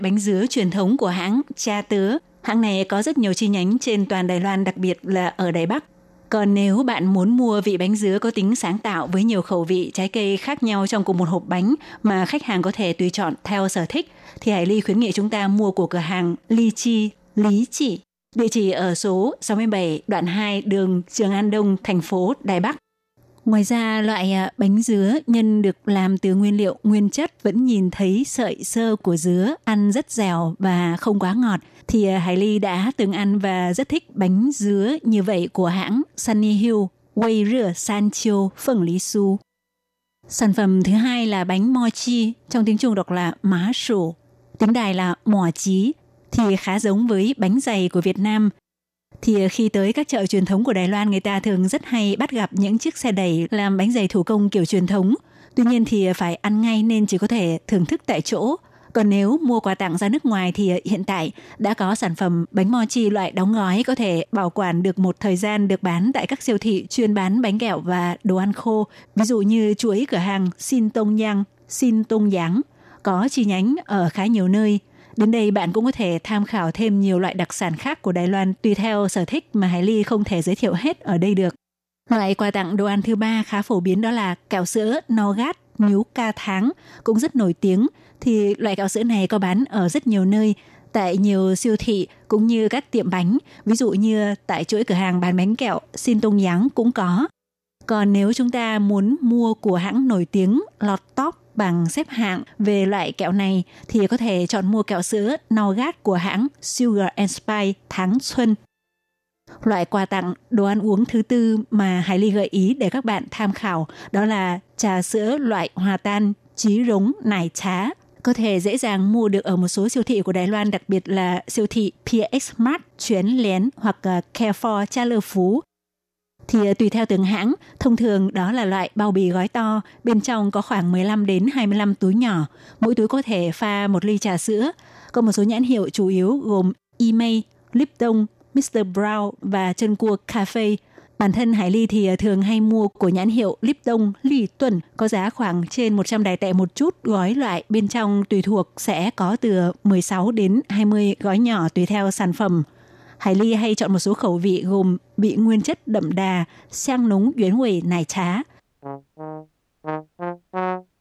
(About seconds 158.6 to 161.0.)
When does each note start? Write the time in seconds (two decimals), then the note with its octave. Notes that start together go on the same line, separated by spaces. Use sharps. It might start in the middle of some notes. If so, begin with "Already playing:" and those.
158.84 C#3
159.18 D#3
159.86 D#3
160.20 F3
160.54 F#3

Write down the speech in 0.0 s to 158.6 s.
bánh dứa truyền thống của hãng Cha Tứ. Hãng này có rất nhiều chi nhánh trên toàn Đài Loan, đặc biệt là ở Đài Bắc. Còn nếu bạn muốn mua vị bánh dứa có tính sáng tạo với nhiều khẩu vị trái cây khác nhau trong cùng một hộp bánh mà khách hàng có thể tùy chọn theo sở thích, thì Hải Ly khuyến nghị chúng ta mua của cửa hàng Ly Chi, Lý Chỉ. Địa chỉ ở số 67 đoạn 2 đường Trường An Đông, thành phố Đài Bắc. Ngoài ra, loại à, bánh dứa nhân được làm từ nguyên liệu nguyên chất vẫn nhìn thấy sợi sơ của dứa, ăn rất dẻo và không quá ngọt. Thì à, Hải Ly đã từng ăn và rất thích bánh dứa như vậy của hãng Sunny Hill, Wei Rửa San Chiêu, Phần Lý Su. Sản phẩm thứ hai là bánh mochi, trong tiếng Trung đọc là má sủ, tiếng Đài là mỏ chí, thì khá giống với bánh dày của Việt Nam thì ờ, khi tới các chợ truyền thống của Đài Loan người ta thường rất hay bắt gặp những chiếc xe đẩy làm bánh dày thủ công kiểu truyền thống. Tuy nhiên thì ờ, phải ăn ngay nên chỉ có thể thưởng thức tại chỗ. Còn nếu mua quà tặng ra nước ngoài thì ờ, hiện tại đã có sản phẩm bánh mochi loại đóng gói có thể bảo quản được một thời gian được bán tại các siêu thị chuyên bán bánh kẹo và đồ ăn khô. Ví dụ như chuỗi cửa hàng Xin Tông Yang, Xin Tông Giáng có chi nhánh ở khá nhiều nơi– Đến đây bạn cũng có thể tham khảo thêm nhiều loại đặc sản khác của Đài Loan tùy theo sở thích mà Hải Ly không thể giới thiệu hết ở đây được. Loại quà tặng đồ ăn thứ ba khá phổ biến đó là kẹo sữa no gát, nhú ca tháng, cũng rất nổi tiếng. Thì loại kẹo sữa này có bán ở rất nhiều nơi, tại nhiều siêu thị cũng như các tiệm bánh. Ví dụ như tại chuỗi cửa hàng bán bánh kẹo Xin Tông Giáng cũng có. Còn nếu chúng ta muốn mua của hãng nổi tiếng lọt top bằng xếp hạng về loại kẹo này thì có thể chọn mua kẹo sữa Nougat của hãng Sugar and Spice tháng xuân. Loại quà tặng đồ ăn uống thứ tư mà Hải Ly gợi ý để các bạn tham khảo đó là trà sữa loại hòa tan trí rống nải trá có thể dễ dàng mua được ở một số siêu thị của Đài Loan, đặc biệt là siêu thị PX Mart, Chuyến Lén hoặc uh, Carrefour Cha Lơ Phú. Thì ờ, tùy theo từng hãng, thông thường đó là loại bao bì gói to, bên trong có khoảng 15 đến 25 túi nhỏ, mỗi túi có thể pha một ly trà sữa. Có một số nhãn hiệu chủ yếu gồm Imei, Lipton, Mr. Brown và chân cua Cafe– Bản thân Hải Ly thì ờ, thường hay mua của nhãn hiệu Lipton, Ly Tuần có giá khoảng trên 100 đài tệ một chút, gói loại bên trong tùy thuộc sẽ có từ 16 đến 20 gói nhỏ tùy theo sản phẩm. Hải Ly hay chọn một số khẩu vị gồm bị nguyên chất đậm đà, sang núng yến huệ nải trá,